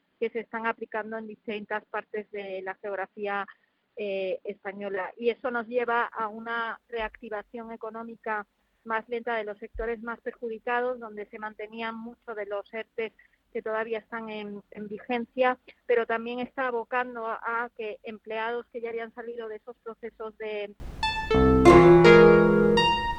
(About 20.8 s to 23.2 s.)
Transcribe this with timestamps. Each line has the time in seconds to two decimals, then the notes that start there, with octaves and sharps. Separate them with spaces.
21.03 A5
21.31 C2 A4
21.65 E3 F#3 F4
22.04 G#3 G#4 A#4
22.77 A#5